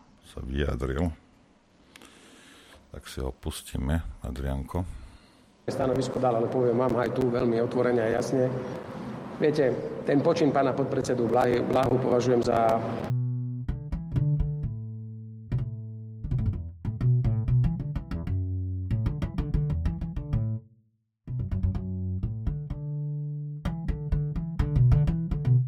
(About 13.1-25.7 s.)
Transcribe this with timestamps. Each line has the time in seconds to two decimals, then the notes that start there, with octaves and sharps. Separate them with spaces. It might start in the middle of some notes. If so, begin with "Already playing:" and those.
Already playing: B2
13.68 D3
13.92 E3
14.12 B2
14.16 D3
14.40 D3
14.63 A2
15.52 B2
15.58 A2
16.24 D3
16.31 B2
16.38 A2
16.46 F#2
16.53 E2
16.85 A2
17.01 B2
17.24 A2
17.48 B2
17.64 E3
17.80 D3
17.95 E3
18.11 E2
18.27 F#2
18.91 A2
19.06 D3
19.22 E3
19.38 D3
19.54 D3
19.70 E2
19.85 E3
20.01 E3
20.16 D3
20.33 A2
21.27 B2
21.39 F#2
21.51 F#2
21.63 F#2
21.75 F#2
22.23 A2
22.47 D3
22.70 D3
23.65 E3
23.88 D3
24.12 D3
24.36 E3
24.59 D3
24.76 B2
24.92 D3
25.07 E3
25.31 D3
25.45 B2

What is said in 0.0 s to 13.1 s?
sa vyjadril. Tak si ho pustíme, Adrianko stanovisko dal, ale poviem vám aj tu veľmi otvorene a jasne. Viete, ten počin pána podpredsedu Blahu považujem za